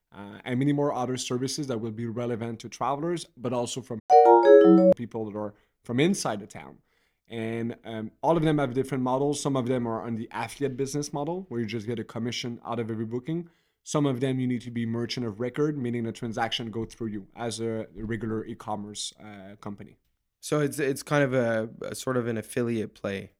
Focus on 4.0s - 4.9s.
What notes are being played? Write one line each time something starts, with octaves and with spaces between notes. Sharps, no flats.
A#4 D5 F#5
F4 G#5 A#5
E4 G#4 C#5
F#3 E4
C#5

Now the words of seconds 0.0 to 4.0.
uh, and many more other services that will be relevant to travelers, but also from